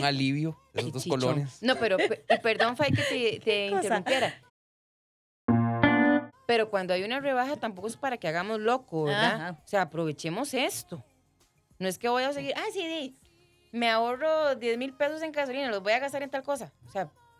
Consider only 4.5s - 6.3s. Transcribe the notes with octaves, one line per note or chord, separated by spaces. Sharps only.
A#2
B3 D4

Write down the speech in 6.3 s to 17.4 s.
Pero cuando hay una rebaja tampoco es para que hagamos loco, ¿verdad? Ajá. O sea, aprovechemos esto. No es que voy a seguir, ah, sí, sí, me ahorro 10 mil pesos en gasolina, los voy a gastar en tal cosa. O sea,